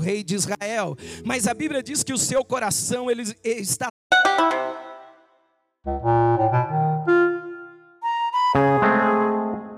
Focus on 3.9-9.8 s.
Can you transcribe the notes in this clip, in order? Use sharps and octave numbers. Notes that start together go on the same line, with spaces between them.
F#5
G4
E4
C3
C#2
A#2
A2
B2
D#3
F4
A#5
B5
C#3 G#4
G#3 A3 C4